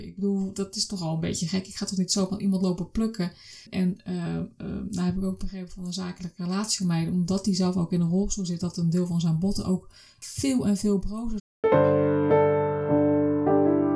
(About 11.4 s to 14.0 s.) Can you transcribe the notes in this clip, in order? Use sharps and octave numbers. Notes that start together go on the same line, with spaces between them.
A4
G2 D3 C5
G2 D3 A4
G2 D3
G2 D3 G4
E4